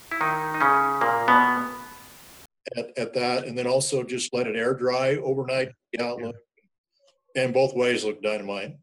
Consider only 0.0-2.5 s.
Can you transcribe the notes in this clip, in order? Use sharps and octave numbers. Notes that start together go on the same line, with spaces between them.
E4
D#3 D#4
D#4
C#3 C#4
A#2 A#3
B2 B3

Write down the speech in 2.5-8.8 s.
at, at that, and then also just let it air dry overnight. The outlook, and both ways look dynamite.